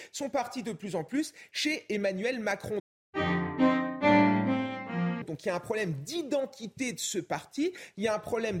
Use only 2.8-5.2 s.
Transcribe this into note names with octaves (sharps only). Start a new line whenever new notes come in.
F2 D3 F3 D#4 G4
C4 D#4
A2 G3 A#3 D4
C4
F3 A#3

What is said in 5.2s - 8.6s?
Donc il y a un problème d'identité de ce parti, il y a un problème